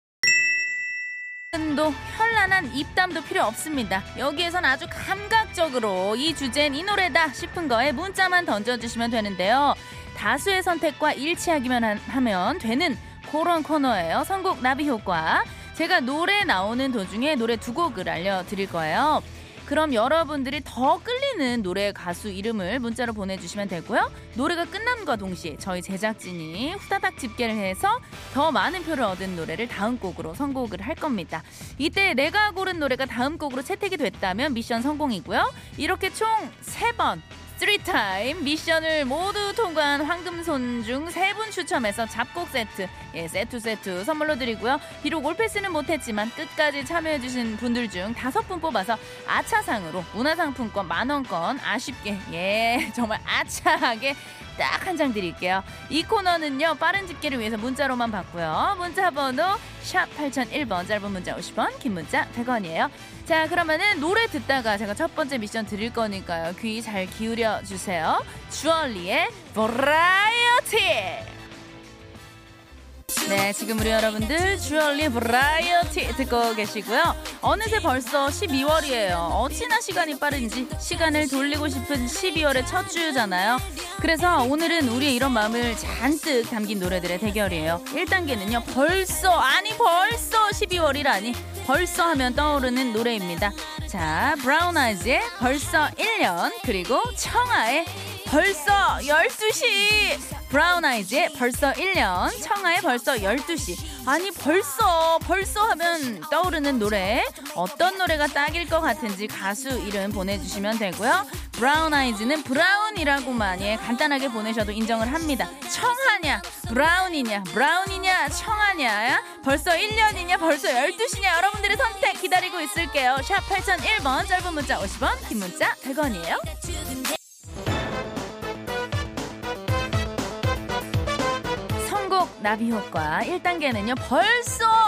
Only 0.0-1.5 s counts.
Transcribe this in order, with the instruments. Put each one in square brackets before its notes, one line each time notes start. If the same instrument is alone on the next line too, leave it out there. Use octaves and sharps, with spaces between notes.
[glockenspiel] B6 E7